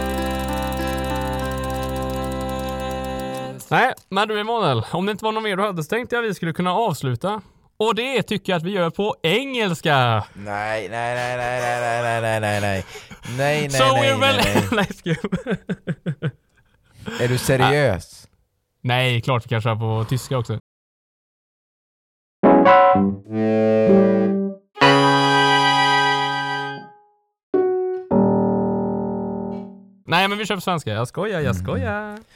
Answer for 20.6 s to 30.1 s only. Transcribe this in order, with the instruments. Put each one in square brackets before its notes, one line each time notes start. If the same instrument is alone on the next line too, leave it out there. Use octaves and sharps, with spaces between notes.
[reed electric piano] F#3 G#3 B3 C#4 E4
C#5 F#5 B5 C6 E6
G2
[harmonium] A2
[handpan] G3 G4
[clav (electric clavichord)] C#3 B4 [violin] G#4 G6 [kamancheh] G5 B5
[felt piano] F#4
D#1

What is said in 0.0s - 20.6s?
Nej, men du Emanuel, om det inte var något mer du hade så tänkte jag vi skulle kunna avsluta. Och det tycker jag att vi gör på engelska. Nej, nej, nej, nej, nej, nej, nej, nej, nej, nej. Nej, nej, so nej, nej, nej. Nej, skruv. Är du seriös? Nej, klart vi kan köra på tyska också.